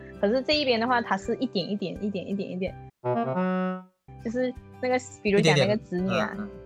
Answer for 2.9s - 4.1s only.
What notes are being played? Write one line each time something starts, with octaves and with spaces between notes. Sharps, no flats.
B2
A#3
C3
F#3